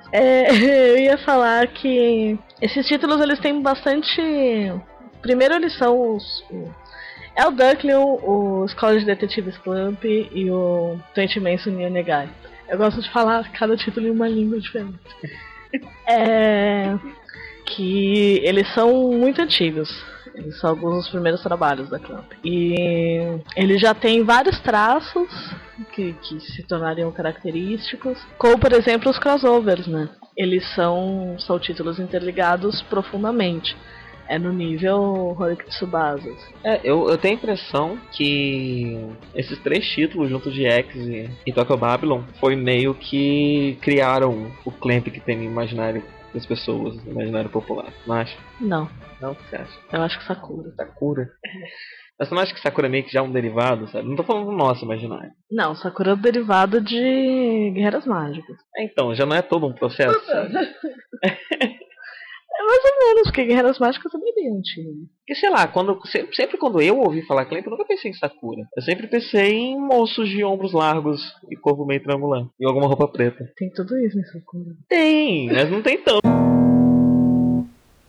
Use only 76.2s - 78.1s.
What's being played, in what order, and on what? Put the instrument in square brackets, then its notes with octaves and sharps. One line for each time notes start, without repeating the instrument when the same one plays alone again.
[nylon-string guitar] E2 B2 A#3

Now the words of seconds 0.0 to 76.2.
É, eu ia falar que esses títulos eles têm bastante. Primeiro eles são os. o- É o Ducklion, o Escola de Detetives Clamp e o Twenty Manson Negai. Eu gosto de falar cada título em uma língua diferente. É, que eles são muito antigos. Eles são alguns dos primeiros trabalhos da Clamp. E ele já tem vários traços que, que se tornariam característicos, como por exemplo os crossovers, né? Eles são, são títulos interligados profundamente. É no nível Horiki Tsubasa. É, eu, eu tenho a impressão que esses três títulos, junto de X e, e Tokyo Babylon, foi meio que criaram o clamp que tem no imaginário das pessoas, no imaginário popular. Não acha? Não, Não, o que você acha? eu acho que Sakura. Sakura? Mas você não acha que Sakura é meio que já é um derivado, sabe? Não tô falando do nosso imaginário. Não, Sakura é o derivado de Guerreiras Mágicas. É, então, já não é todo um processo, sabe? É mais ou menos, porque Guerreiras Mágicas também é bem antigo. Porque, sei lá, quando, sempre, sempre quando eu ouvi falar Clamp, eu nunca pensei em Sakura. Eu sempre pensei em moços de ombros largos e corpo meio triangular. E alguma roupa preta. Tem tudo isso em Sakura. Tem, mas não tem tanto.